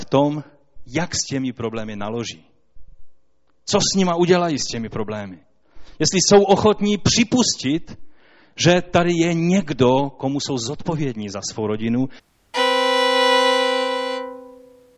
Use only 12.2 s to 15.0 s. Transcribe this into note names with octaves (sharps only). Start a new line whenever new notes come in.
C4 B4